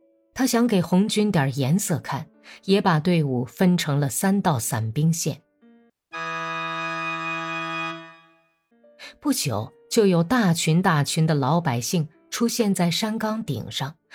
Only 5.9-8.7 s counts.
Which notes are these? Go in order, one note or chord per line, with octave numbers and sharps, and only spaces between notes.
E3 G#5 D#6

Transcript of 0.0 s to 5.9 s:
他想给红军点颜色看，也把队伍分成了三道散兵线。